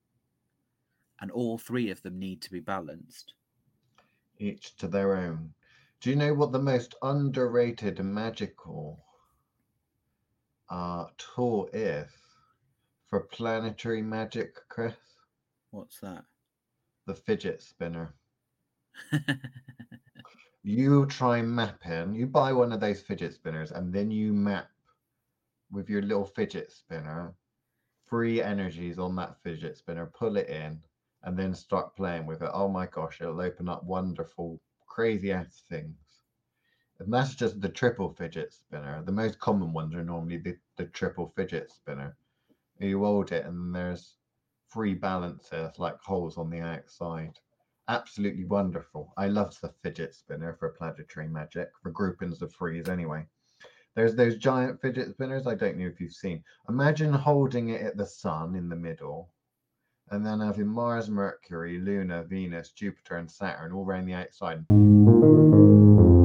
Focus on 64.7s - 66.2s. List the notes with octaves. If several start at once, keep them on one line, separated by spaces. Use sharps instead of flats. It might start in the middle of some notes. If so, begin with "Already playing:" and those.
Already playing: G#2
A#2
D#3
D#3
G#2
F2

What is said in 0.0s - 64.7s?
and all three of them need to be balanced. Each to their own. Do you know what the most underrated magical uh, tool is for planetary magic, Chris? What's that? The fidget spinner. you try mapping, you buy one of those fidget spinners, and then you map with your little fidget spinner free energies on that fidget spinner, pull it in, and then start playing with it. Oh my gosh, it'll open up wonderful, crazy ass things. And that's just the triple fidget spinner. The most common ones are normally the, the triple fidget spinner. You hold it, and there's free balances like holes on the outside. Absolutely wonderful. I love the fidget spinner for planetary magic, for groupings of threes anyway. There's those giant fidget spinners. I don't know if you've seen. Imagine holding it at the sun in the middle, and then having Mars, Mercury, Luna, Venus, Jupiter, and Saturn all around the outside and